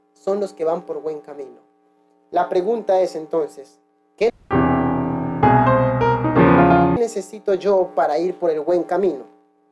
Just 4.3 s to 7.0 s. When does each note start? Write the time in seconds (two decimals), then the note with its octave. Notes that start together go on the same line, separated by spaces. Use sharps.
4.51 E1 E2 C3 E3 G4
5.43 C2 B2 G#3 G#4
5.67 C5
6.01 A#4
6.24 D#4
6.35 E2 C#3 F3 A#3
6.47 B3
6.58 F4
6.70 F4